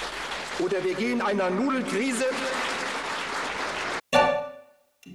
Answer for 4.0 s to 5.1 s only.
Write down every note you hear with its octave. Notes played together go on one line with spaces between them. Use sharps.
C#5 D5 F#5 A5 D6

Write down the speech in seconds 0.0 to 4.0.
Oder wir gehen einer Nudelkrise,